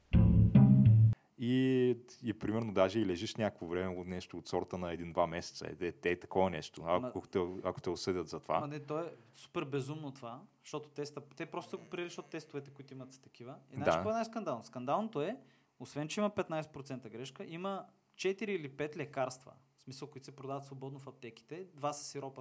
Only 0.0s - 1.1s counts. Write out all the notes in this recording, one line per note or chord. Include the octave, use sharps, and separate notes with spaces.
G#1 D2 A2 F3
C3 G3 G#3
A2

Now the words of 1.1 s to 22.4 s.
И, и примерно даже и лежиш някакво време от нещо от сорта на един-два месеца. Е, е, е такова нещо, ако, Ама- те, ако те осъдят за това. Ама не, то е супер безумно това, защото теста, те просто го приели, защото тестовете, които имат са такива. И знаеш Да. какво е най-скандално? Скандалното е, освен, че има 15% грешка, има 4 или 5 лекарства, в смисъл, които се продават свободно в аптеките, два са сиропа